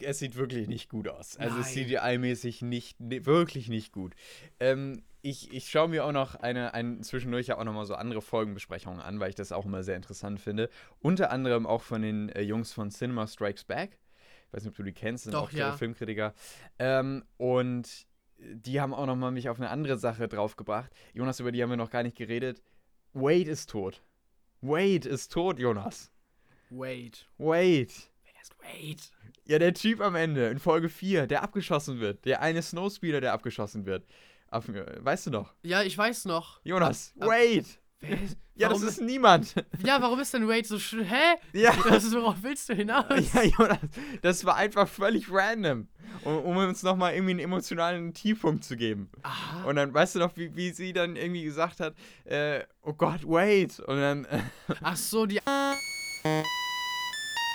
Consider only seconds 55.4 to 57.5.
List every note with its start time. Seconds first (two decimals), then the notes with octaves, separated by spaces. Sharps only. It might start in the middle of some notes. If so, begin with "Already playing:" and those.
55.47 C#4
55.72 C#7
56.25 D#3
56.44 B5
57.13 A6
57.37 A#5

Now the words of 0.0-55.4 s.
es sieht wirklich nicht gut aus. Also es sieht CGI-mäßig nicht, ne, wirklich nicht gut. Ähm, ich, ich schaue mir auch noch eine, ein, zwischendurch ja auch noch mal so andere Folgenbesprechungen an, weil ich das auch immer sehr interessant finde. Unter anderem auch von den äh, Jungs von Cinema Strikes Back. Ich weiß nicht, ob du die kennst, sind Doch, auch ja. Filmkritiker. Ähm, und die haben auch noch mal mich auf eine andere Sache draufgebracht. Jonas, über die haben wir noch gar nicht geredet. Wade ist tot. Wade ist tot, Jonas. Wait. Wade. Wer ist Wade? Ja, der Typ am Ende in Folge 4, der abgeschossen wird. Der eine Snowspeeder, der abgeschossen wird. Auf, weißt du noch? Ja, ich weiß noch. Jonas, Ab- Wade! Wer ist, Ja, das warum- ist niemand. Ja, warum ist denn Wade so sch Hä? Ja. Das ist, worauf willst du hinaus? ja, Jonas, das war einfach völlig random. Um, um uns nochmal irgendwie einen emotionalen Tiefpunkt zu geben. Aha. Und dann, weißt du noch, wie, wie sie dann irgendwie gesagt hat, äh, oh Gott, Wade. Und dann, Ach so, die